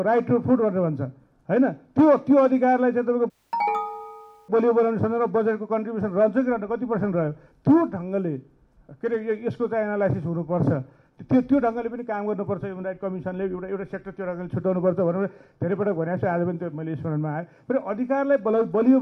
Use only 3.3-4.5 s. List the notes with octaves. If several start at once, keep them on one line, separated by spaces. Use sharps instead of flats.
A#5
G#5
A4
D#6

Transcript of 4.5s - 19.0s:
बलियो बनाउने सन्दर्भमा बजेटको कन्ट्रिब्युसन रहन्छ कि रहन्छ कति पर्सेन्ट रह्यो? त्यो ढङ्गले के अरे यसको चाहिँ एनालाइसिस हुनुपर्छ। त्यो त्यो ढङ्गले पनि काम गर्नुपर्छ ह्युमन राइट कमिसनले एउटा एउटा सेक्टर त्यो ढङ्गले छुट्याउनुपर्छ भनेर धेरै पटक भनेको छु आज पनि त्यो मैले स्मरणमा आएँ फेरि अधिकारलाई बल बलियो